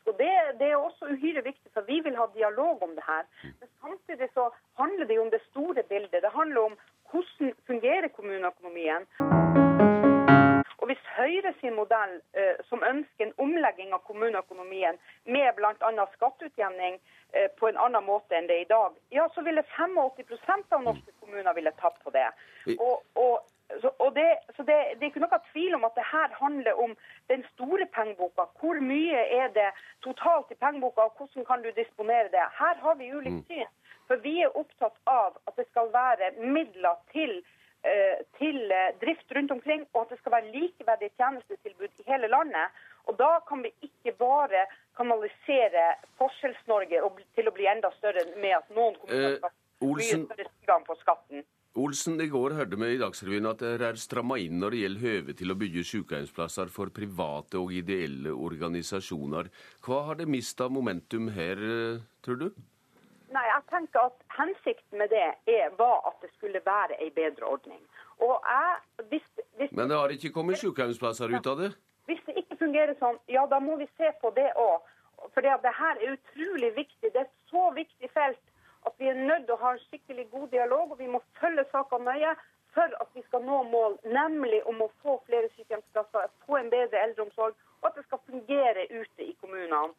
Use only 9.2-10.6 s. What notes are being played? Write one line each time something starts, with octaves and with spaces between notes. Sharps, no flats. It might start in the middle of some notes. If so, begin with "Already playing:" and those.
Already playing: D#3 C#4
E2
C#4
G#3
C#4
C#3